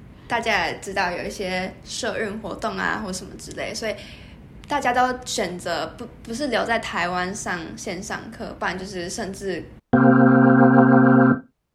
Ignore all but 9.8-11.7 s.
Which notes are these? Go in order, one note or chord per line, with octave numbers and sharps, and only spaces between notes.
C3 A#3 C4